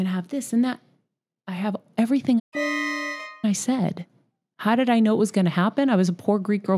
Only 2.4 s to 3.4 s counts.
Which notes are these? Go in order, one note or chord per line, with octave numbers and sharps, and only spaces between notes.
D4 D5 D#5 C6 B6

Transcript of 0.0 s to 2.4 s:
gonna have this and that. I have everything